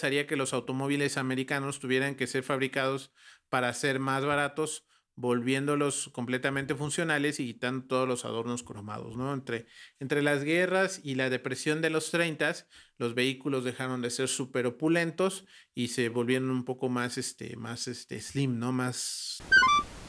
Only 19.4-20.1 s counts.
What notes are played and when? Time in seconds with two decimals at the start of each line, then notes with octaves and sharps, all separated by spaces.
19.52 G6
19.57 F#6
19.63 C6
19.68 D6